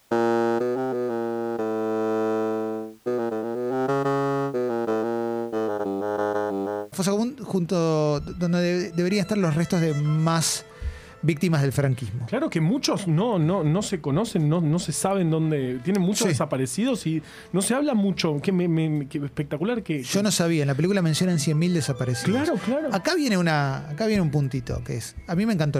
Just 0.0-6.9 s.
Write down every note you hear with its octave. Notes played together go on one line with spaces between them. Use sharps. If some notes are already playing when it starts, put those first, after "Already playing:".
A#2
B2
C3
B2
A#2
A2
B2
A#2
A2
A#2
B2
C3
C#3
C#3
B2
A#2
A2
A#2
A2
G#2
G#2
G2
G#2
G#2
G#2
G2
G#2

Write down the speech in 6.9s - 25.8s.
fosa común junto donde de- deberían estar los restos de más víctimas del franquismo. claro que muchos no, no, no se conocen, no, no se saben dónde. Tienen muchos Sí. desaparecidos y no se habla mucho. Qué, me- me- qué espectacular que. Yo no sabía, en la película mencionan 100.000 desaparecidos. Claro, claro. Acá viene una acá viene un puntito que es a mí me encantó